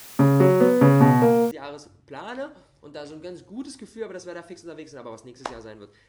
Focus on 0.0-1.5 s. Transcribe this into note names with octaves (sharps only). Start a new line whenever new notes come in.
C#3
F#3
B3
C#3
B2
A#3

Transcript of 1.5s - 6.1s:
Jahres plane und da so ein ganz gutes Gefühl habe, dass wir da fix unterwegs sind, aber was nächstes Jahr sein wird,